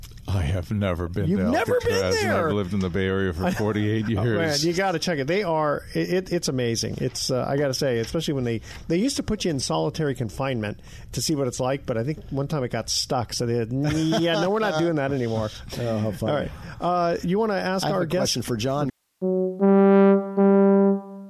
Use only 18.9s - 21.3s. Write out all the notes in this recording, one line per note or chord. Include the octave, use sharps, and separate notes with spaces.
F#3
G3
G3